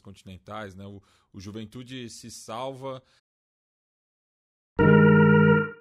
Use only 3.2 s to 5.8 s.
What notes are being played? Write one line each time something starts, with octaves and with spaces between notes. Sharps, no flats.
G2 D#3 G#3 A#4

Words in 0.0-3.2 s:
continentais, né? O, o, Juventude se salva